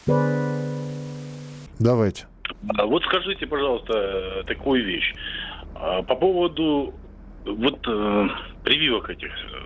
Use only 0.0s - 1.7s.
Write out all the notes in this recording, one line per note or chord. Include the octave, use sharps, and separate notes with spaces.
D3 B3 G#4 B4 C5 D5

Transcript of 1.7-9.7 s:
Давайте. А вот скажите, пожалуйста, такую вещь. По поводу вот э, прививок этих.